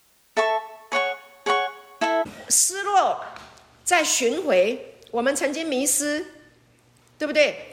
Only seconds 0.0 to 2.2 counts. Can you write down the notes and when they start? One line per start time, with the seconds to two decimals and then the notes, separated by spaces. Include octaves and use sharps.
0.37 A4 E5 A5 C#6
0.92 G#4 C#5 F#5 C#6
1.46 G#4 C#5 F#5 C#6
2.01 E4 A4 E5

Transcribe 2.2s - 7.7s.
失落在寻回，我们曾经迷失，对不对？